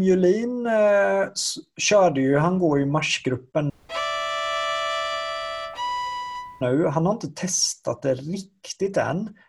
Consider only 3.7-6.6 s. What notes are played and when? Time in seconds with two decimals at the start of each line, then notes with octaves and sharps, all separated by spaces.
3.90 D5 E5
5.75 B5